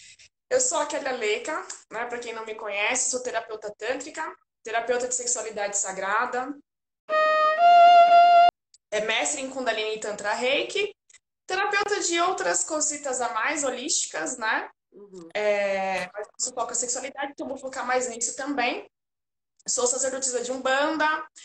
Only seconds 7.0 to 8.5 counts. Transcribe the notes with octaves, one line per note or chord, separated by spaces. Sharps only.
D#5
F5
F5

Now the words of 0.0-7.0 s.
Eu sou a Kélia Leca, né? Para quem não me conhece, sou terapeuta tântrica, terapeuta de sexualidade sagrada,